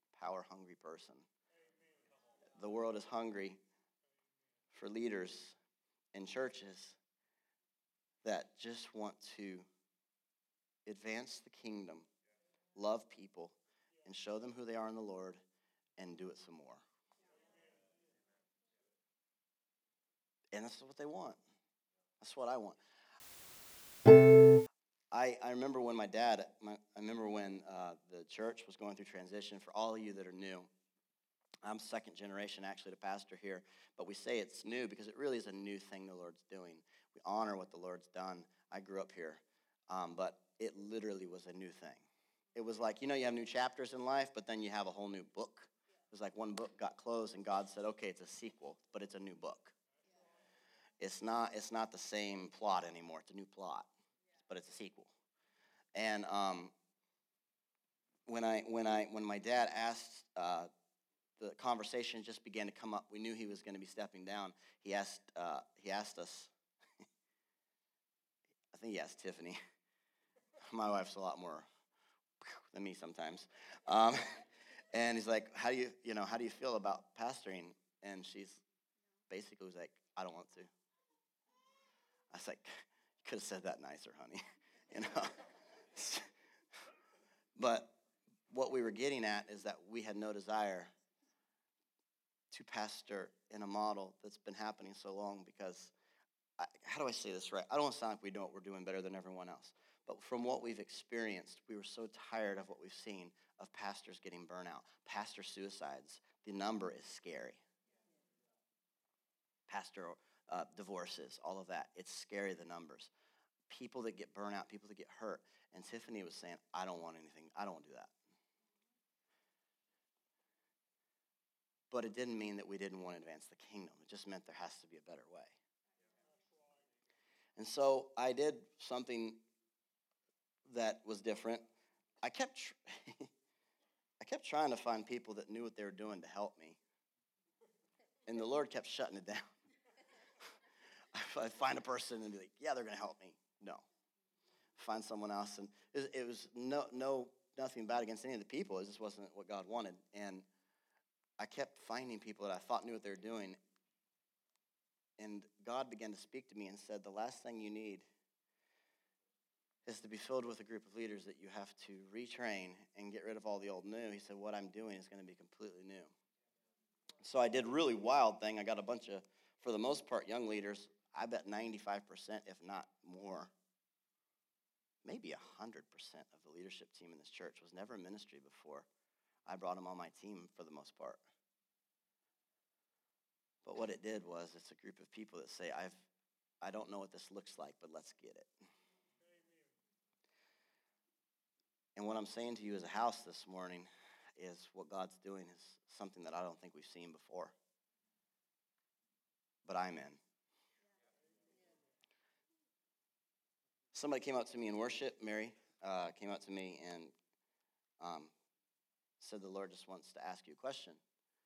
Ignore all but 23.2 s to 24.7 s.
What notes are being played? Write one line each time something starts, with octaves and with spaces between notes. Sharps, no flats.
C3 A4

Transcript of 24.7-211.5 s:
I, I remember when my dad, my, I remember when uh, the church was going through transition. For all of you that are new, I'm second generation actually to pastor here, but we say it's new because it really is a new thing the Lord's doing. We honor what the Lord's done. I grew up here, um, but it literally was a new thing. It was like, you know, you have new chapters in life, but then you have a whole new book. It was like one book got closed, and God said, okay, it's a sequel, but it's a new book. It's not, it's not the same plot anymore, it's a new plot but it's a sequel. And um, when I when I when my dad asked, uh, the conversation just began to come up. We knew he was going to be stepping down. He asked uh, he asked us. I think he asked Tiffany. my wife's a lot more than me sometimes. Um, and he's like, "How do you you know how do you feel about pastoring?" And she's basically was like, "I don't want to." I was like, you could have said that nicer, honey. you know. but what we were getting at is that we had no desire to pastor in a model that's been happening so long because I, how do I say this right? I don't want to sound like we know what we're doing better than everyone else. But from what we've experienced, we were so tired of what we've seen of pastors getting burnout, pastor suicides. The number is scary. Pastor uh, divorces, all of that. It's scary, the numbers. People that get burnout, people that get hurt. And Tiffany was saying, I don't want anything. I don't want to do that. But it didn't mean that we didn't want to advance the kingdom. It just meant there has to be a better way. And so I did something that was different. I kept, tr- I kept trying to find people that knew what they were doing to help me. And the Lord kept shutting it down. I'd find a person and be like, yeah, they're going to help me. No. Find someone else. And it, was no, no, nothing bad against any of the people. It just wasn't what God wanted. And I kept finding people that I thought knew what they were doing. And God began to speak to me and said, The last thing you need is to be filled with a group of leaders that you have to retrain and get rid of all the old new. He said, What I'm doing is going to be completely new. So I did a really wild thing. I got a bunch of, for the most part, young leaders I bet 95%, if not more, maybe 100% of the leadership team in this church was never in ministry before. I brought them on my team for the most part. But what it did was it's a group of people that say, I've, I don't know what this looks like, but let's get it. And what I'm saying to you as a house this morning is what God's doing is something that I don't think we've seen before. But I'm in. somebody came up to me in worship, Mary uh, came up to me and um, said, The Lord just wants to ask you a question.